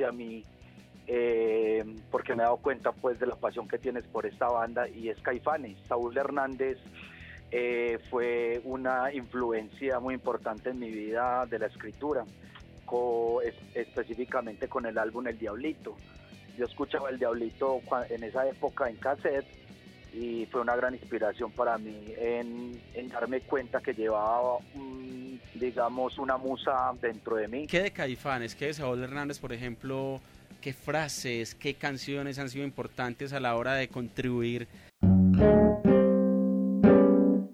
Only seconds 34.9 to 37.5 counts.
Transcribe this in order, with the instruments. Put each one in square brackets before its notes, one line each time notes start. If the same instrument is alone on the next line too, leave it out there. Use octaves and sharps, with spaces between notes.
[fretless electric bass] F#2
D1 D2 G#3
G3 C4
G3 G#3 B3 C#4